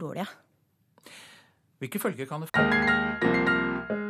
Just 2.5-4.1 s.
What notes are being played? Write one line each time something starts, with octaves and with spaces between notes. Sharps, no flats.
D#2 D#3 G#3 F6 A#6
G#6 C7
C7
F6 A#6
C2 C3 F3 A#3 A#6
C7
F6 A#6
G#3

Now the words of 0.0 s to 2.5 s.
dårlige. Hvilke følger kan det